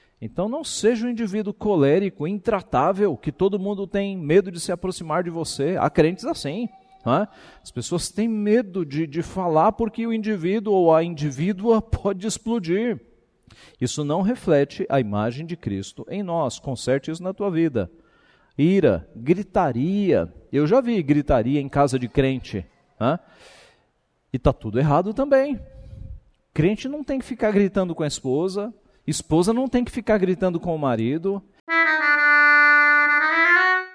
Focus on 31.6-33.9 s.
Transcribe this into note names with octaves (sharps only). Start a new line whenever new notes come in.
E4
D#4
D4
D4
D4
D#4
E4
F4
F#4